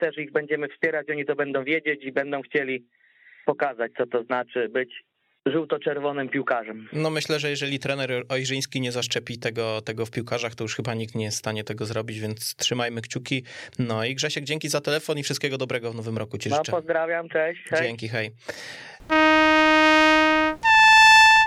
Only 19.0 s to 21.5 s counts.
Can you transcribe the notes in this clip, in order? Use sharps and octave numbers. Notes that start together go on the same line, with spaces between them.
D#4
A5